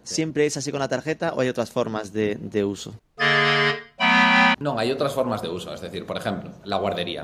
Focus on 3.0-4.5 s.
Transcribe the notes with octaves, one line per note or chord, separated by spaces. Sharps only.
D3 A#3 G#4 D#5 G#6 A6
F#3 A3 B3 G5 B5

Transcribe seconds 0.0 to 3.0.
¿Siempre es así con la tarjeta o hay otras formas de, uso?